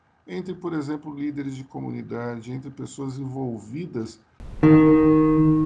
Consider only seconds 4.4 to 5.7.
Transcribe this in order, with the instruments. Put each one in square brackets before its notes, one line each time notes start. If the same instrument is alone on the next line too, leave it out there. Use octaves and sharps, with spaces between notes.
[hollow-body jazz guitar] D#3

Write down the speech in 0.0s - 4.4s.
entre, por exemplo, líderes de comunidade, entre pessoas envolvidas